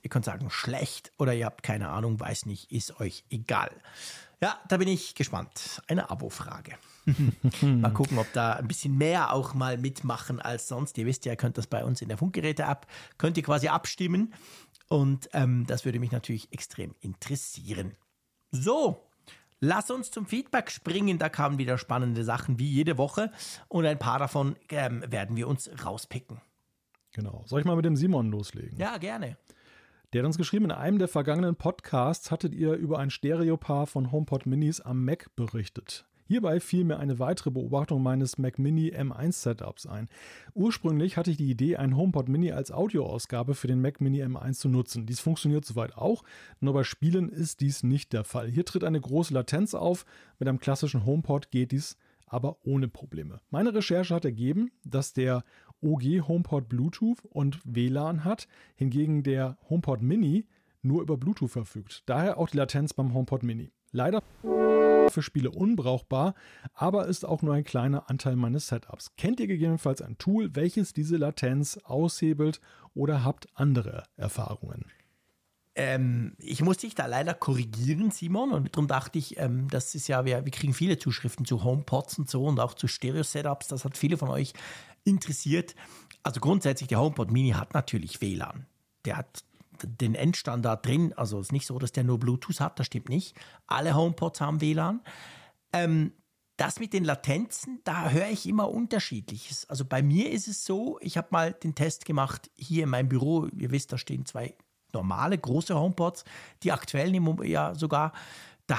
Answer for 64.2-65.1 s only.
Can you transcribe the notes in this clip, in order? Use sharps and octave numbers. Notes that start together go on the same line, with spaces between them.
A3 D4 F#4 B4